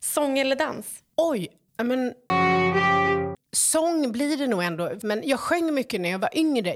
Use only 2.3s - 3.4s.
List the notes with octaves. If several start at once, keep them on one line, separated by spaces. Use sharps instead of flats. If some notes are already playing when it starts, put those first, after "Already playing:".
Already playing: F#2 C#3 F3 F#4
G4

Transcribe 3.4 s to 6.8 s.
sång blir det nog ändå. Men jag sjöng mycket när jag var yngre.